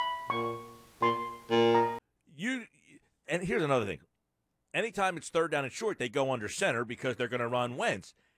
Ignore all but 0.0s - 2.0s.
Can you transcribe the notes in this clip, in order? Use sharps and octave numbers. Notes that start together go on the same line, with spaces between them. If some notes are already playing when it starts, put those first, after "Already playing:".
Already playing: B5
A#2 C#6
A#2 C6
A#2
A#5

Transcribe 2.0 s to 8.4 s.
you. And here's another thing: anytime it's third down and short, they go under center because they're going to run Wentz.